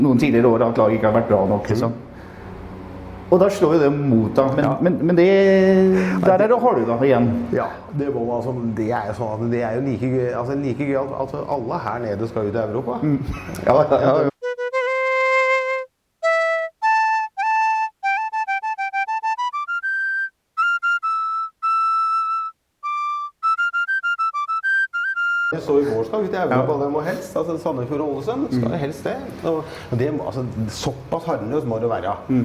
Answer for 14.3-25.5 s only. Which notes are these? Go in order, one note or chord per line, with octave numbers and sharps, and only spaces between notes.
B4
B4
C5
B4
C5
E5
A5
G5
A5
G5
A5
A5
G5
A5
G5
G5
A5
A5
B5
D6
F6
G6
E6
F6
F6
E6
E6
D6
E6
F6
F6
G6
F6
E6
D6
E6
G6
F6
G6
F6